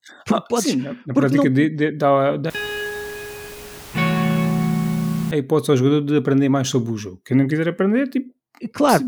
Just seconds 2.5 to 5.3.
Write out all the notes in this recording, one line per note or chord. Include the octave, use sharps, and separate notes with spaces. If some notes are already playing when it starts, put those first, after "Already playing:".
G#4
C2 E3 A3 F#4 C#5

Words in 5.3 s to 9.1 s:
a hipótese ao jogador de aprender mais sobre o jogo. Quem não quiser aprender, tipo. Claro,